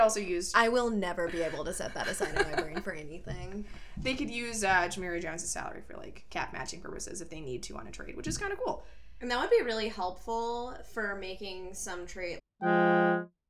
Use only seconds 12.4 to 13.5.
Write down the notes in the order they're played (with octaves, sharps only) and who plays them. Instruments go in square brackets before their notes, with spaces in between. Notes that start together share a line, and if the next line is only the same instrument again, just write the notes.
[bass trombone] F3 [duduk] G#3 [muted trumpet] G5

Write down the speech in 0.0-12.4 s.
also use I will never be able to set that aside in my brain for anything. they could use uh, Jameer Jones' salary for like cap matching purposes if they need to on a trade, which is kind of cool. And that would be really helpful for making some trade